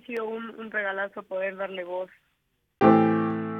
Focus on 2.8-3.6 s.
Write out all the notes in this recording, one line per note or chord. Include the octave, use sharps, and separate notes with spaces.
A2 E3 A3 C4 G4